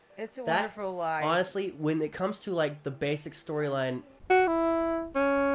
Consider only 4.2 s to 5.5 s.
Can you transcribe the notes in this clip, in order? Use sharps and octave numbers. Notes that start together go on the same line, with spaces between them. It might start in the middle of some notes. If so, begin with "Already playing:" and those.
F#4
E4
C#4